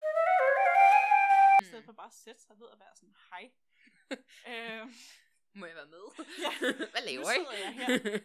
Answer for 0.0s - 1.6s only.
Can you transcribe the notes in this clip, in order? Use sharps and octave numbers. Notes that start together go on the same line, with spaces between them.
D#5
E5
F#5
C5
C#5
G5
F5
G5
G#5
G5
G5